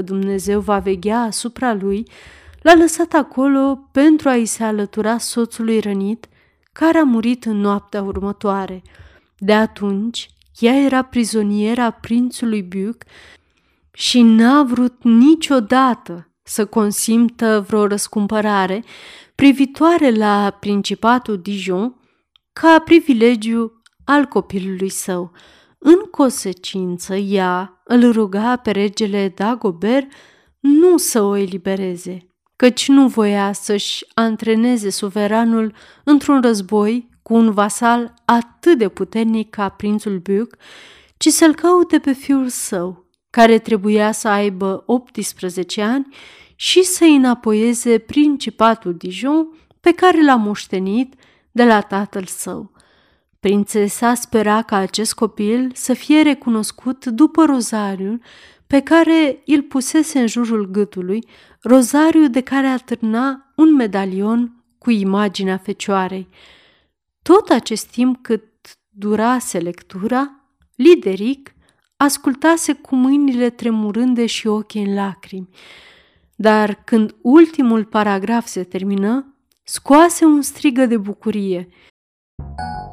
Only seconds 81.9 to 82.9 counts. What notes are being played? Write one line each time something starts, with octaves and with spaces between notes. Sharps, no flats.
C#2
E2 A#3 F#5 G#5
F#1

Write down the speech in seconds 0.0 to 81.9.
Dumnezeu va veghea asupra lui, l-a lăsat acolo pentru a-i se alătura soțului rănit, care a murit în noaptea următoare. De atunci, ea era prizoniera prințului Buc și n-a vrut niciodată să consimtă vreo răscumpărare, privitoare la Principatul Dijon ca privilegiu al copilului său. În consecință, ea îl ruga pe regele Dagobert nu să o elibereze, căci nu voia să-și antreneze suveranul într-un război cu un vasal atât de puternic ca prințul Buc, ci să-l caute pe fiul său, care trebuia să aibă 18 ani și să-i înapoieze principatul Dijon pe care l-a moștenit de la tatăl său. Prințesa spera ca acest copil să fie recunoscut după rozariul pe care îl pusese în jurul gâtului, rozariu de care atârna un medalion cu imaginea fecioarei. Tot acest timp cât durase lectura, Lideric ascultase cu mâinile tremurânde și ochii în lacrimi. Dar când ultimul paragraf se termină, scoase un strigă de bucurie